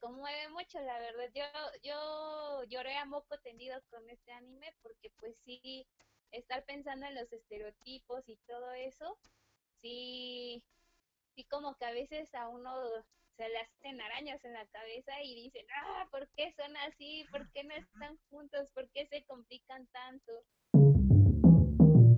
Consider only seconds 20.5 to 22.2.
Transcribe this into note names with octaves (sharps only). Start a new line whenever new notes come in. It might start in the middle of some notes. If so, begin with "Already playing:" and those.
C#3
C2
G2
D2
E3
D2
D#3
A#2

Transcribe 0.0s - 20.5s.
conmueve mucho, la verdad. Yo, yo lloré a moco tendido con este anime porque pues sí, estar pensando en los estereotipos y todo eso, sí, sí como que a veces a uno se le hacen arañas en la cabeza y dicen, ah, ¿por qué son así? ¿Por qué no están juntos? ¿Por qué se complican tanto?